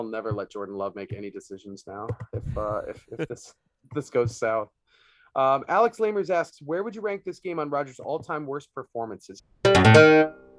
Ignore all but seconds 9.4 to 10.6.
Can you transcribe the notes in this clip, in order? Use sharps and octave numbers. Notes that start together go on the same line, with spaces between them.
G3
F#2
A2
D#3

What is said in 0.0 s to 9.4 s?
never let Jordan Love make any decisions now if uh, if, if this this goes south. Um, Alex Lamers asks, where would you rank this game on Rodgers' all-time worst performances?